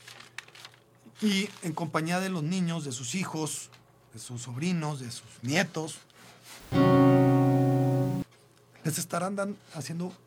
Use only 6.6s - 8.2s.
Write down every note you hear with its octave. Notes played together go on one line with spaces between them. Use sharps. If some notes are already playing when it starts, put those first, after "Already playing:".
C3 D#3 F#3 C#4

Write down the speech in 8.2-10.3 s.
les estarán haciendo